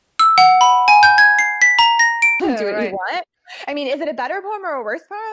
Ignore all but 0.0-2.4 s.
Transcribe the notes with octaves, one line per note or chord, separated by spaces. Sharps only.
E6
F#5
B5
G#5
G6
G#6
C7
B6
A#5
A#6
D7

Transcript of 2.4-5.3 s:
Right. you want." I mean, is it a better poem or a worse poem?